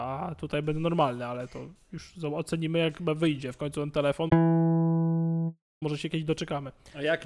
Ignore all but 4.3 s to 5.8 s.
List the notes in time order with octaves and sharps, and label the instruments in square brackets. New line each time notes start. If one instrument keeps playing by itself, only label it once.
[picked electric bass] E3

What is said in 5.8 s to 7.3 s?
może się kiedyś doczekamy. A jak